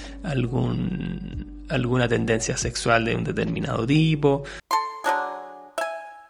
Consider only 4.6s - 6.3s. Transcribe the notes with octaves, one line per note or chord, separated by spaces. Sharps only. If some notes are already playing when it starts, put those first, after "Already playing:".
A4 C6
D3 F#3 D4 G#4
E5 G#5